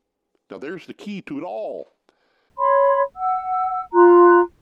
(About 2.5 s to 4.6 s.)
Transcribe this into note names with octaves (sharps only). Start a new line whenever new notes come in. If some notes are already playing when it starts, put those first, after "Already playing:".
C#5 B5 C6
F#5 E6
F4 A#5 C6 F#6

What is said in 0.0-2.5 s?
Now, there's the key to it all.